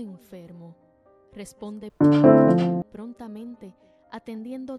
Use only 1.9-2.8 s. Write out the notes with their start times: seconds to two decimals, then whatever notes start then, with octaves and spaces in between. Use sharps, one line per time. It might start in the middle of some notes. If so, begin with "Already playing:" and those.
2.00 D3
2.24 A3 C4 E4
2.47 F3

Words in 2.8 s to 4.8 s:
prontamente atendiendo